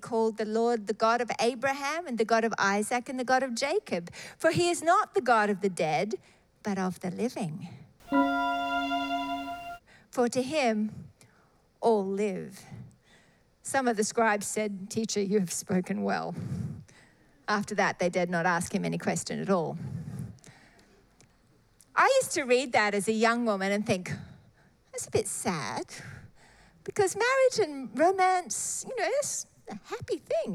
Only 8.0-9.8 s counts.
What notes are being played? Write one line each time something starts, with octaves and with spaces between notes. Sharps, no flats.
C#4 F5 B5 F6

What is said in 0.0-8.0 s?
called the Lord the God of Abraham and the God of Isaac and the God of Jacob. For he is not the God of the dead, but of the living.